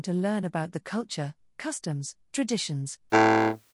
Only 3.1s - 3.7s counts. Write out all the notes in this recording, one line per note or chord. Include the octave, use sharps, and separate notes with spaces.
A2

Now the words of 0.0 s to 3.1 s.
to learn about the culture, customs, traditions,